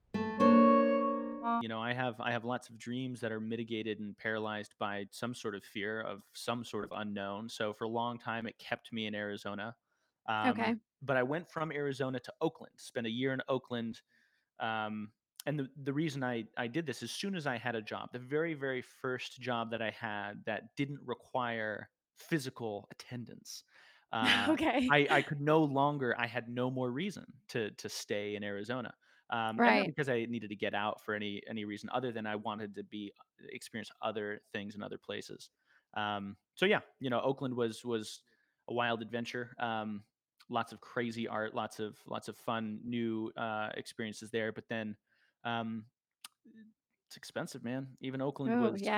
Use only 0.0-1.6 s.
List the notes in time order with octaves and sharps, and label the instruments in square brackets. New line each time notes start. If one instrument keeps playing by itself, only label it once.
[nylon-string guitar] A3
[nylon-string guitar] A#3 D4 C5 [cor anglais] C#5
[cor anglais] A#3